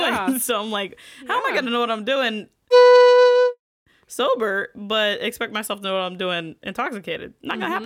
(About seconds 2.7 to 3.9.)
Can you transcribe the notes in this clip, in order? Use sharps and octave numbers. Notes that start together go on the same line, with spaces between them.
B4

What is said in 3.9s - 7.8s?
sober, but expect myself to know what I'm doing intoxicated? Not gonna Mm-hmm.